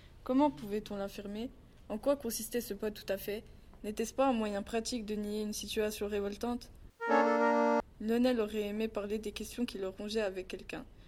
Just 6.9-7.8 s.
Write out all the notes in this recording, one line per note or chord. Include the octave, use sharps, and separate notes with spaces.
A#4
A#3 C#4 D4 A4 C#5
A4
A#4